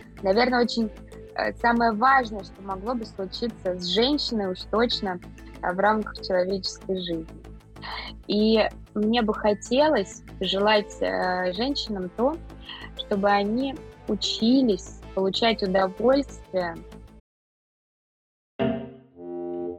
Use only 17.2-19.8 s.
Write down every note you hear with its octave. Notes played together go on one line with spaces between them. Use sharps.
C3 A#3
F2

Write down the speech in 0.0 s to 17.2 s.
наверное, очень э, самое важное, что могло бы случиться с женщиной уж точно э, в рамках человеческой жизни. И мне бы хотелось желать женщинам то, чтобы они учились получать удовольствие